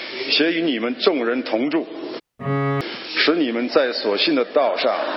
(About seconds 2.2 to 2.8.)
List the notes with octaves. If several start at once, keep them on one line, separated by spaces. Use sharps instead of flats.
C#3